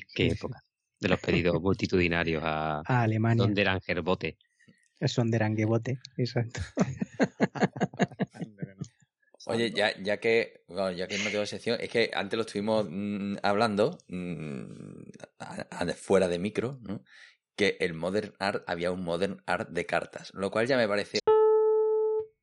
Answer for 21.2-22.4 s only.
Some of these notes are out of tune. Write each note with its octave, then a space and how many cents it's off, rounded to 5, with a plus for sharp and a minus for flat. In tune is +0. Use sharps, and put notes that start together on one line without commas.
A4 -20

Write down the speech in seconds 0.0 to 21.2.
Qué época. De los pedidos multitudinarios a A Alemania. donde eran Gerbote. Son de Ranguebote, exacto. Oye, ya, ya que bueno, ya que no tengo sección, es que antes lo estuvimos mm, hablando mm, a- a- fuera de micro, ¿no? Que el Modern Art había un Modern Art de cartas, lo cual ya me parece